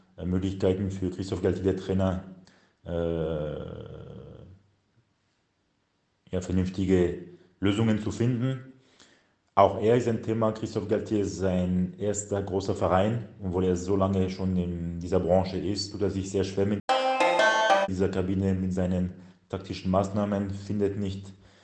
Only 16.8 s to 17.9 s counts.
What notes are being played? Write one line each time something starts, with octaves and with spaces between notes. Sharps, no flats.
C4
F3
A3
G3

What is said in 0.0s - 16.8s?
äh, Möglichkeiten für Christoph Galtier, der Trainer, äh, ja, vernünftige Lösungen zu finden. Auch er ist ein Thema. Christoph Galtier ist sein erster großer Verein. Obwohl er so lange schon in dieser Branche ist, tut er sich sehr schwer mit